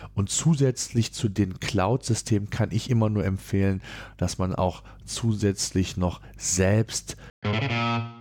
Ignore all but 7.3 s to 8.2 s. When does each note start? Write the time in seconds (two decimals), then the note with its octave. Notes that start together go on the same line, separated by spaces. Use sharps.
7.45 G#2
7.53 A2
7.61 C#3
7.70 A#2